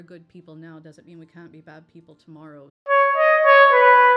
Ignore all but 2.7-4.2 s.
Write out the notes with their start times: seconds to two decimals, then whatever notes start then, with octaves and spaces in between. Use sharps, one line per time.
2.89 C#5
3.17 D#5
3.45 C#5
3.73 B4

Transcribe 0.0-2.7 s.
good people now, doesn't mean we can't be bad people tomorrow.